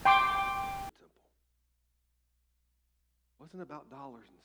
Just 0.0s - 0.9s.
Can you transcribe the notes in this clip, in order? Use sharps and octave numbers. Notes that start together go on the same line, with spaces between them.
G5 C6 D6